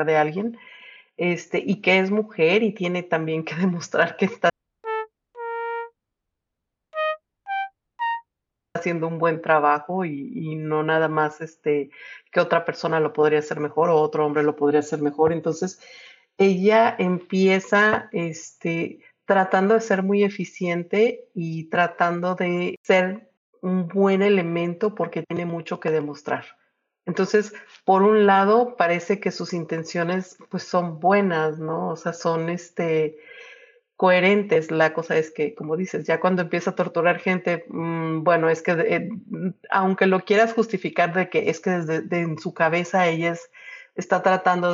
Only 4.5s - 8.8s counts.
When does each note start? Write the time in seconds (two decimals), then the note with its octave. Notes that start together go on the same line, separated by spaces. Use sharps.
4.85 A4
5.38 A#4
6.95 D#5
7.48 G5
8.00 A#5